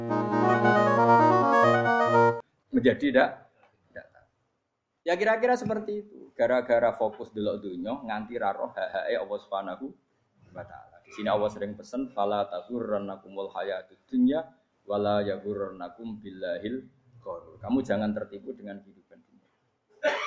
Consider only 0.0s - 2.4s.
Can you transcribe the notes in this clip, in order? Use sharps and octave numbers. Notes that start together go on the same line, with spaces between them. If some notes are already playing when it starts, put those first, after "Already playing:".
Already playing: A#2
G#3 D#4
A#2 D#4
F#4
D#5
G#3 F#5
F#5
A#2 D#5
C#5
A#3 A#4
A#4
A#2 D#4
F#4
A#3 C#4
C#5
A#2 D#5
F#5
A#3 F#5
D#5
A#2
A#4